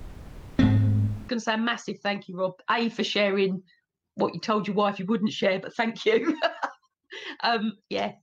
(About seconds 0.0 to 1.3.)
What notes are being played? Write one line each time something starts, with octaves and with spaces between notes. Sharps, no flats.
G#2 G#3 A3 C4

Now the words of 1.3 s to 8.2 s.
going to say a massive thank you, Rob. A for sharing what you told your wife you wouldn't share, but thank you. um, yeah,